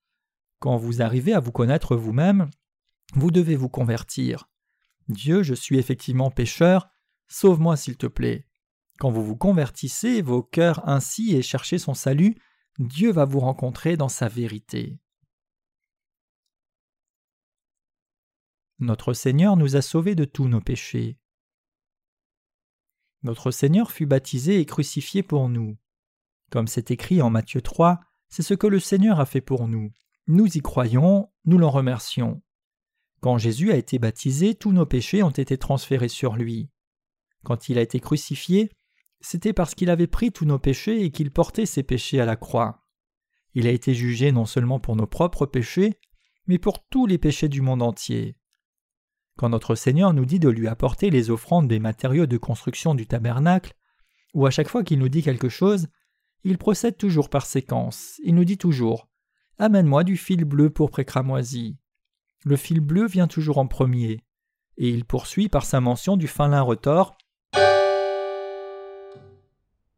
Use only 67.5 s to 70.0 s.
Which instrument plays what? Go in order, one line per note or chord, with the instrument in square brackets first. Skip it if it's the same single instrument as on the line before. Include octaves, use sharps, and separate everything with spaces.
[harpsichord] G4 D5 F#5 G#5